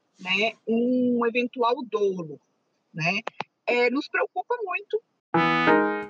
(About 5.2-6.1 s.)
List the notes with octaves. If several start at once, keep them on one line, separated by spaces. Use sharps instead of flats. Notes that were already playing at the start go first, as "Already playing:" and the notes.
E3 B3
G#3 D#4 A#4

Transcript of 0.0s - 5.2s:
né, um eventual dolo. Né? É, nos preocupa muito